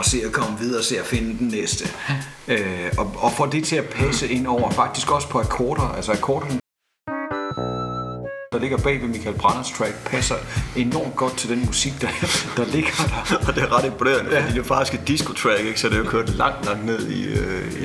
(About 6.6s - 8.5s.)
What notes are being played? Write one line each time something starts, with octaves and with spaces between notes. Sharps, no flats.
C#4 D#4
D4 G4 B4 E6
B1
C#5